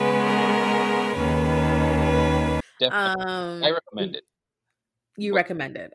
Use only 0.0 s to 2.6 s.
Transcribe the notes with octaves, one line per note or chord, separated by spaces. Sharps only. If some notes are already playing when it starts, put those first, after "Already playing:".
Already playing: C#3 G#3 B3 B4
A#4
D#2 D#3 A#3 C#4 B4
B4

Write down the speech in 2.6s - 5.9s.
Definitely, Um, I recommend it. You But- recommend it?